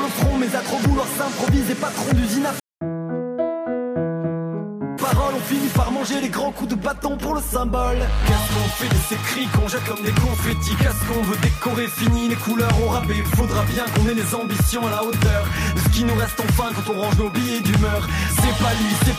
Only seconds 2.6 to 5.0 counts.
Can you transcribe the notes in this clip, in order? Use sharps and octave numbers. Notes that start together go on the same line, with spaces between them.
E3
B3
E4
B3
E3
E3
G#3
C#3